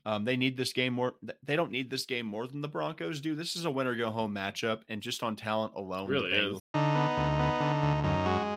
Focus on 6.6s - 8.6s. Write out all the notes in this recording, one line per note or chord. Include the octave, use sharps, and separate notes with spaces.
D3 D#4
B3
D2
B3
D3
D2
F#2 D#4
G#3 F#4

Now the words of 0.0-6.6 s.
Um, they need this game more. They don't need this game more than the Broncos do. This is a winner go home matchup, and just on talent alone, really the Bengals